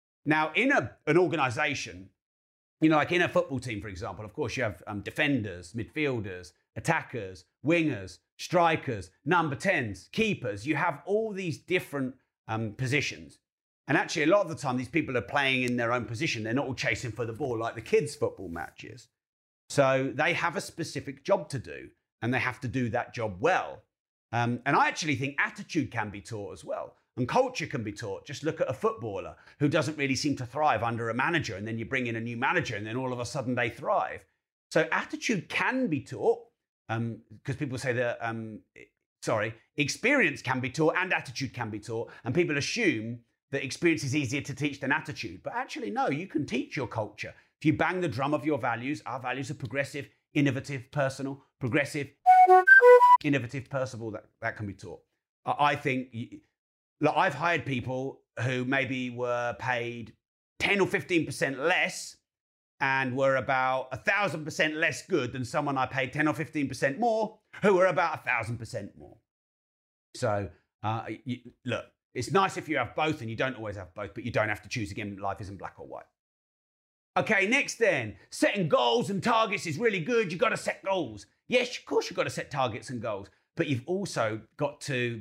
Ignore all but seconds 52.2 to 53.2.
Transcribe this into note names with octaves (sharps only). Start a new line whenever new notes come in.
F#5
F#4
G6
B4
B5